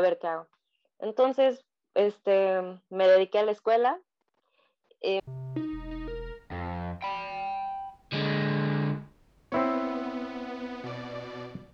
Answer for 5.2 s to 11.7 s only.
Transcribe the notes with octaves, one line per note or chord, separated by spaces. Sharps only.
C3
D#4
E1
D#4
A#4
F2
G5 B5
D3 G#3
B3 C4 E4 C#5
B2 D5